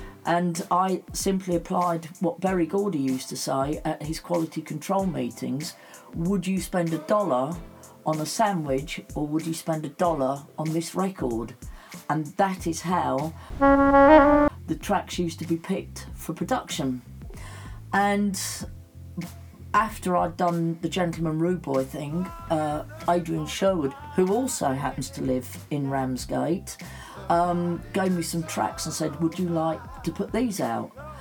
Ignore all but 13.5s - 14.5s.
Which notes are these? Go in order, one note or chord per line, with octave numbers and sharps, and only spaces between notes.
C#4
C#4
C#4
D#4
C#4
D4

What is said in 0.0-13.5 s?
And I simply applied what Berry Gordy used to say at his quality control meetings: Would you spend a dollar on a sandwich, or would you spend a dollar on this record? And that is how